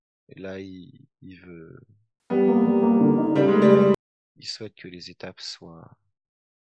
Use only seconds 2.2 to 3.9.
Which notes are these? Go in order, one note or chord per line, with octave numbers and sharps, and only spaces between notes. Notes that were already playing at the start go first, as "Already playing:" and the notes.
G3 B3
A#3
G3
A#3
D3
D#4
C#3 G3
G#3
A3
G3
G3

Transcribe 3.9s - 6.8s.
il souhaite que les étapes soient